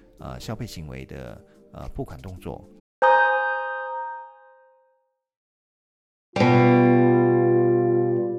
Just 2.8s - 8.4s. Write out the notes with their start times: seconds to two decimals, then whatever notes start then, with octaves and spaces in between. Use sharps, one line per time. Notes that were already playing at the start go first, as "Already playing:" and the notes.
3.02 C5 G#5 A#5 D#6 G6
6.36 B2 G3 F4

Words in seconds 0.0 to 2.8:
呃消费行为的呃付款动作，